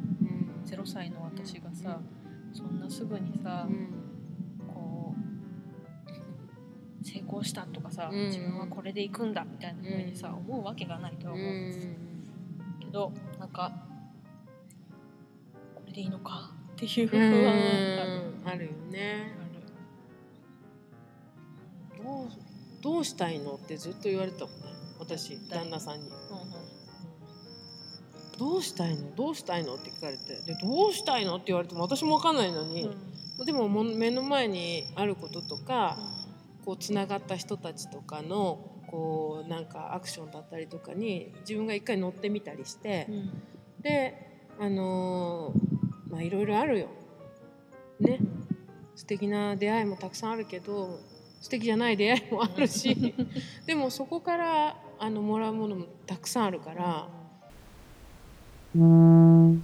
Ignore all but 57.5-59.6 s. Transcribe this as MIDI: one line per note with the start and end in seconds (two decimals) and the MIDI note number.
58.75 59.54 52